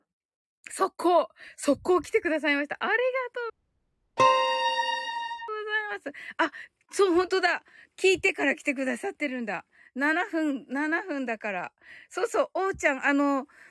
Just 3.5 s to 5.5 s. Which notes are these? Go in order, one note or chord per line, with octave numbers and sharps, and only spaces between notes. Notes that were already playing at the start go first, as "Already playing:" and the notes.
C5 A#5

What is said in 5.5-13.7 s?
とうございます。あ、そう、本当だ。聞いてから来てくださってるんだ。7分、7分だから。そうそう、おーちゃん、あの、